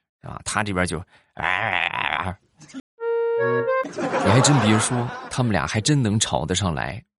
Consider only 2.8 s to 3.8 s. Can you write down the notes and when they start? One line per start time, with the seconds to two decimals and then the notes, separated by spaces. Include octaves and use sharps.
3.01 A#4
3.39 B2 C#5
3.67 C5